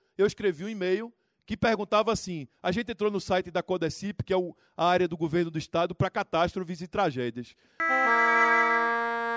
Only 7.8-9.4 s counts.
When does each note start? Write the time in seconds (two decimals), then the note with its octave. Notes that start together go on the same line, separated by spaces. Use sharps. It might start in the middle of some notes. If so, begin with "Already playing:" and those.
Already playing: E4
7.89 C4
8.05 A#3